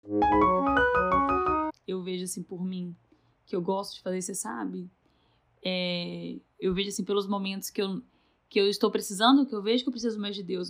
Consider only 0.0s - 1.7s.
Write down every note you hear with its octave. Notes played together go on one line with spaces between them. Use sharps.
G#2
G#2 G#5
B5
F#3 C#6
C#4
D#6
B4 F#6
F#3 D#6
C#4 C#6
F#4 D#6
D#4 D#6